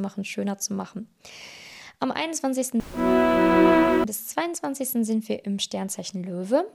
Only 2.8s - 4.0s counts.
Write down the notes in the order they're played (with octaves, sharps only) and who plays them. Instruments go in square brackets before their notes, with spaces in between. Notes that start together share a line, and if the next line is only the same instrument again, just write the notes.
[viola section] F#3 B3 E4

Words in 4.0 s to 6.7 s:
bis 22. sind wir im Sternzeichen Löwe.